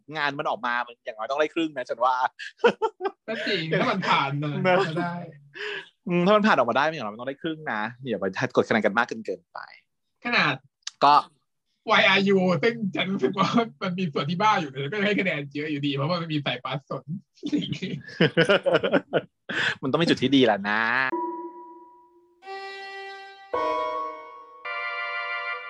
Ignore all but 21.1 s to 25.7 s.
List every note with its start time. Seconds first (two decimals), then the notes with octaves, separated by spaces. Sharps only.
21.12 F4
22.44 G4
23.54 D#4 A#4 B4 C#6
24.65 B4 D5 F5 C6 D6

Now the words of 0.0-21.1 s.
งานมันออกมามันอย่างน้อยต้องได้ครึ่งนะฉันว่าก็จริงถ้ามันผ่านนะเนอะก็ได้อืมถ้ามันผ่านออกมาได้มันอย่างน้อยมันต้องได้ครึ่งนะอย่าไปกดคะแนนกันมากเกินเกินไปขนาดก็ YRU ซึ่งฉันรู้สึกว่า มันมีส่วนที่บ้าอยู่แต่ก็ให้คะแนนเยอะอยู่ดี เพราะว่ามันมีสายฟ้าซนมันต้องมีจุดที่ดีแหละนะ